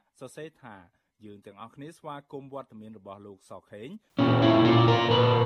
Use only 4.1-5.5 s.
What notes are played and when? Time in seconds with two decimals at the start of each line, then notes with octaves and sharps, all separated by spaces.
4.19 A#2 C#4
4.42 E4
4.65 A#2 F4
4.88 A#4
5.10 A#2 B4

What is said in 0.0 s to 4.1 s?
សរសេរថាយើងទាំងអស់គ្នាស្វាគមន៍វត្តមានរបស់លោកសខេង